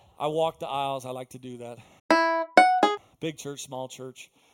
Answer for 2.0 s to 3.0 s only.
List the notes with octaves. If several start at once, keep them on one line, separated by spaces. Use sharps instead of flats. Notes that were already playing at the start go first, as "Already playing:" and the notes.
E4
F#5
G#4